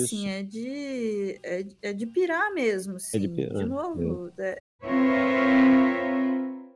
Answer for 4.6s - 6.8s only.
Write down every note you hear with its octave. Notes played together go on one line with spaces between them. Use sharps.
C4 F4 A#4 B4 C#5 E5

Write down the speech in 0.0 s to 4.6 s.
assim, é de, é, é, de pirar mesmo, assim, é de, pirar, de novo, é,